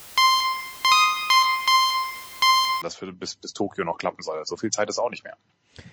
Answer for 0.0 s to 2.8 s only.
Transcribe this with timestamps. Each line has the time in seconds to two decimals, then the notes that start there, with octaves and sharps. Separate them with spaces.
0.18 C6
0.85 C6
0.92 D#6
1.30 C6
1.68 C6
2.42 C6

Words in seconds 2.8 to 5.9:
das für, bis, bis Tokio noch klappen soll. So viel Zeit ist auch nicht mehr.